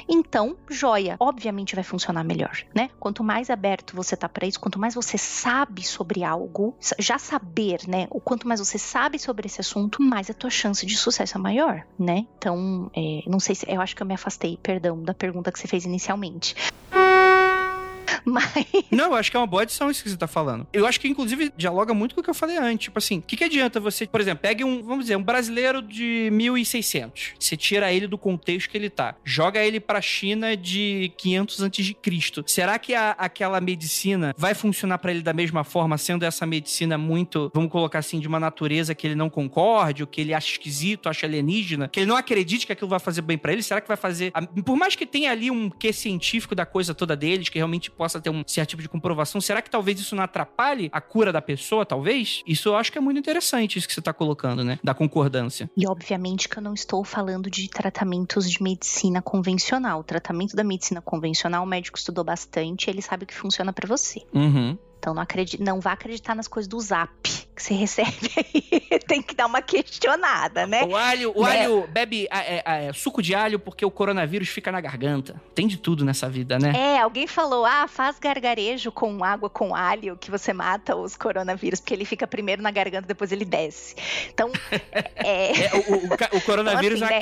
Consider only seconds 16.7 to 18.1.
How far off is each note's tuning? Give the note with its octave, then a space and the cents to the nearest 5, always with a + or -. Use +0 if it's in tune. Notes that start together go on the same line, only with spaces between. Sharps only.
F#4 +30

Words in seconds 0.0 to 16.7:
Então, joia, obviamente vai funcionar melhor, né? Quanto mais aberto você tá para isso, quanto mais você sabe sobre algo, já saber, né? O quanto mais você sabe sobre esse assunto, mais a tua chance de sucesso é maior, né? Então, é, não sei se eu acho que eu me afastei, perdão, da pergunta que você fez inicialmente,